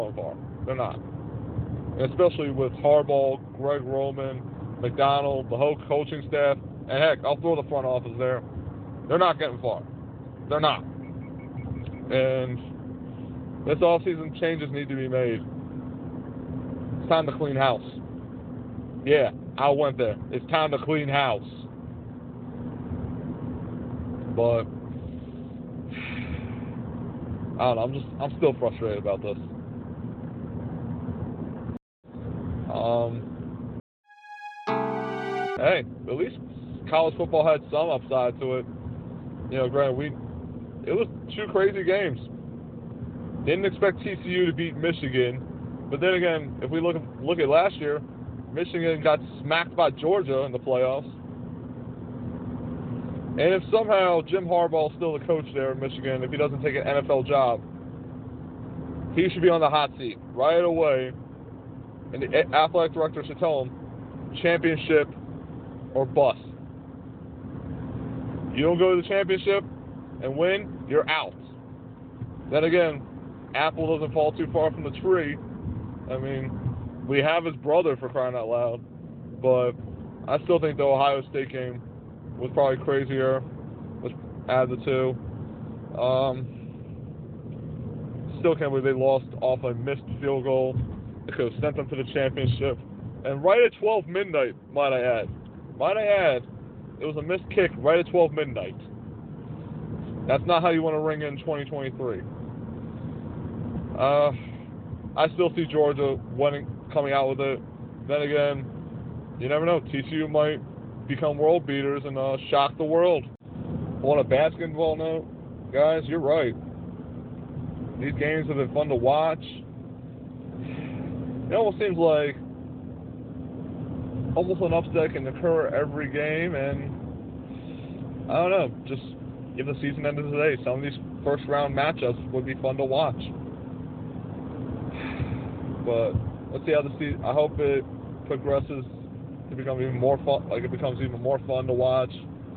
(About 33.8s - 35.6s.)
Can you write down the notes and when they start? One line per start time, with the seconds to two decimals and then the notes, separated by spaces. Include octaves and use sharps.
34.04 G#5
34.67 C2 A3 G4 G#4 F#5